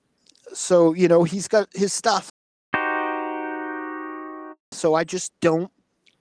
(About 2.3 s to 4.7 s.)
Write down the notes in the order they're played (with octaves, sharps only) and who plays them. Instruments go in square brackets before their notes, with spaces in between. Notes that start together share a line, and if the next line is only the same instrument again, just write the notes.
[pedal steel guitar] D#4 F#4 G4 C5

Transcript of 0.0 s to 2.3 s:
so you know he's got his stuff.